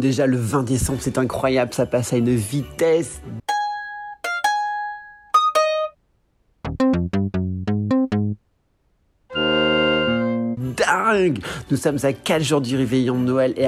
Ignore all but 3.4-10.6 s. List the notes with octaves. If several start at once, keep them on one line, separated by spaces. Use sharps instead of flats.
G#5
F5
G#5
D#6
D#5
D#1
C4
F2
G2
F#2
G#2
C4
G#2
D#2 C5 F6
A#2